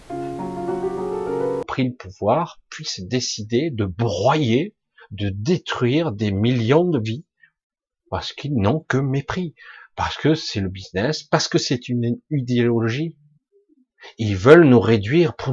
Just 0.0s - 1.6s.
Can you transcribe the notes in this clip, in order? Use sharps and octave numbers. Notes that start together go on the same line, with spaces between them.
C#3 F4
F#3
F4
F#3 F#4
G4
F#3 G#4
A4
C#3 A#4
B4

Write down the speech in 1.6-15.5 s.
pris le pouvoir puissent décider de broyer, de détruire des millions de vies parce qu'ils n'ont que mépris, parce que c'est le business, parce que c'est une idéologie. Ils veulent nous réduire pour